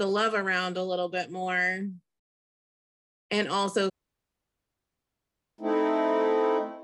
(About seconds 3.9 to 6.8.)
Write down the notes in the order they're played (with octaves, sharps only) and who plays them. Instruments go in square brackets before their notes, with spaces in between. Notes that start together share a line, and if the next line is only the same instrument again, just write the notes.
[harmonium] A3 C4 D#4 E4